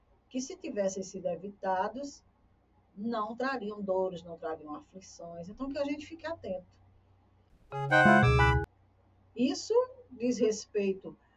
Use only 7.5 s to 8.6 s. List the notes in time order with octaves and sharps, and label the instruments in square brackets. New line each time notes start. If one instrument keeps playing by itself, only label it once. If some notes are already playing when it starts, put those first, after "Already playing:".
[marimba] C#3 [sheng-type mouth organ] G#4
[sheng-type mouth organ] D#4 G5 [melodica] C5 F#5
[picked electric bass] G#3 [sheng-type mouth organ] E4 F4
[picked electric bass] C#2 B2 [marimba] G#4 [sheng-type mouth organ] D6 E6
[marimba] E2 F#6 [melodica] B5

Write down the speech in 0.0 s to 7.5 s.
que se tivessem sido evitados, não trariam dores, não trariam aflições. Então, que a gente fique atento.